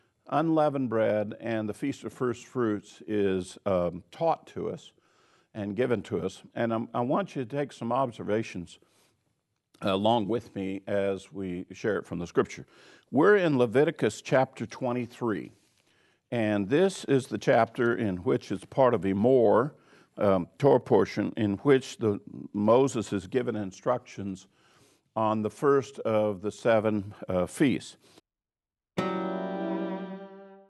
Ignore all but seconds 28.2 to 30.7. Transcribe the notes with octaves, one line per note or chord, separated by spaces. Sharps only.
A#2 F#3 G3 C#4 E4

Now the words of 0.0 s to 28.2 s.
unleavened bread and the Feast of First Fruits is um, taught to us and given to us. And I'm, i want you to take some observations along with me as we share it from the scripture. We're in Leviticus chapter 23, and this is the chapter in which it's part of a more um, Torah portion in which the, Moses is given instructions on the first of the seven uh, feasts.